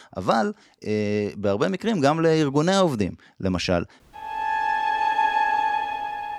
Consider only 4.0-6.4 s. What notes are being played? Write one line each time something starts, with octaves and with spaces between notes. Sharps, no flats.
G#5 A5